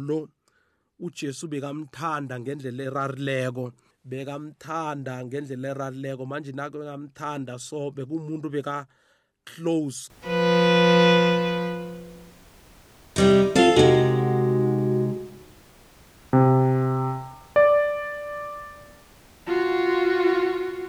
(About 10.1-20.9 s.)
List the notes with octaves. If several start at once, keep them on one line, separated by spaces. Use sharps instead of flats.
F3 B4
C3 G3 D#4
C4 F4 A4 F5
C3 G#3 D#4 F#4
C3
D5
F4 F#4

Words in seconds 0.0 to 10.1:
lo uJesu bekamthanda ngendlela erarileko. Bekamthanda ngendlela erarileko manje nake bekamthanda so bekumuntu beka close